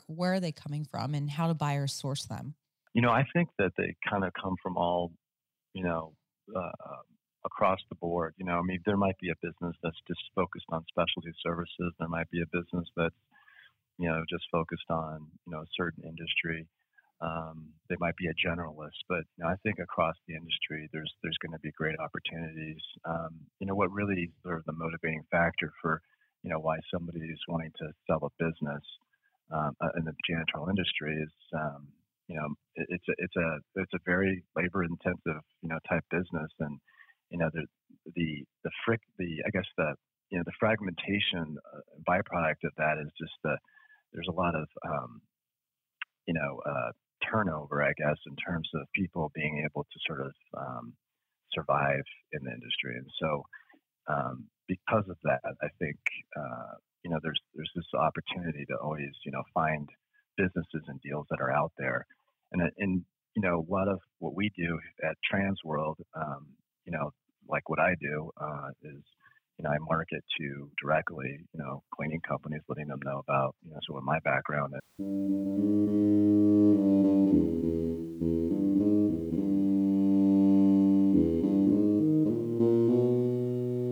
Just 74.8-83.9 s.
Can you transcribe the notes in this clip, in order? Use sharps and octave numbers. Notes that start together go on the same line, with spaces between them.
G2
G2
G2
G#2
G#2
G2
G2
G2
E2
E2
E2
G2
G2
G#2
E2
E2
G2
E2
G2
A#2
G#2
D#3
G#2
A#2
A#2
B2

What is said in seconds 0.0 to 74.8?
where are they coming from and how do buyers source them? You know, I think that they kind of come from all, you know, uh, across the board. You know, I mean, there might be a business that's just focused on specialty services. There might be a business that's, you know, just focused on, you know, a certain industry. Um, they might be a generalist, but you know, I think across the industry, there's there's going to be great opportunities. Um, you know, what really is sort of the motivating factor for, you know, why somebody is wanting to sell a business um, uh, in the janitorial industry is, um, you know, it's a, it's a it's a very labor intensive you know type business, and you know the the the frick the I guess the you know the fragmentation uh, byproduct of that is just the there's a lot of um, you know uh, turnover, I guess, in terms of people being able to sort of um, survive in the industry, and so um, because of that, I think uh, you know there's there's this opportunity to always you know find businesses and deals that are out there and and you know a lot of what we do at Transworld, um, you know, like what I do uh, is you know I market to directly you know cleaning companies, letting them know about you know so what my background